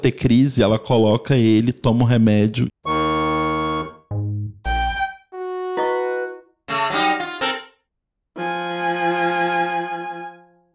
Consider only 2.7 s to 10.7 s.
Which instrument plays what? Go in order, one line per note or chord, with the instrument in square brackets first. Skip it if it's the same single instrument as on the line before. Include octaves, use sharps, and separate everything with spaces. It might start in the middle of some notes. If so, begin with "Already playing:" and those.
[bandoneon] D#2 D#3 C#6
[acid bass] G#2
[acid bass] A#1 [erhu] G5
[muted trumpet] F#4
[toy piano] E4 D#5 C#6 [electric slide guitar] B4
[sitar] C#3 A3
F#3 G3 D#4
F4
C4 A4 A#4
[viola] F3 G#5